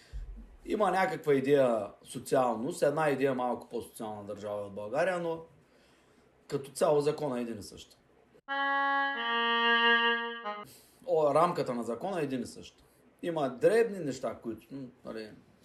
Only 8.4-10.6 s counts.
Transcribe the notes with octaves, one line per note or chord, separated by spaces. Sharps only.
C#4
A#3
G#3